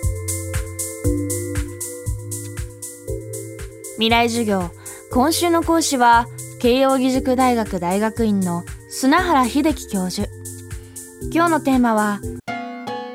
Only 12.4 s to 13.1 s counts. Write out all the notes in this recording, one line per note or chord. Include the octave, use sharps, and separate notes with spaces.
B3 C#4 F5
B3 C#4 G#5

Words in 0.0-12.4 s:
未来授業今週の講師は慶應義塾大学大学院の砂原秀樹教授。今日のテーマは